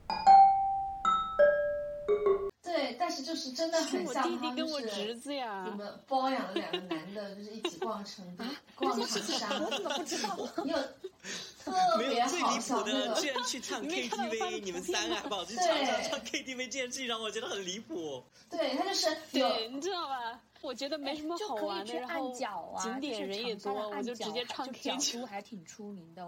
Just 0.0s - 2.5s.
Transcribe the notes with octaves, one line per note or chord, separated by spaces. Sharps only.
A5
G5
E6
D5
G#4
G4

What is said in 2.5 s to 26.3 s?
对，但是就是真的很像弟弟跟我侄子呀，你们包养了两个男的，就是一起逛成都、逛长沙。我怎么不知道？你有 特别好笑的，居然去唱 KTV，你们三个还跑去唱唱唱 KTV 这件事情让我觉得很离谱。对他就是对，你知道吧？我觉得没什么好玩的，然后景点人也多，我就直接唱 K 书还挺出名的。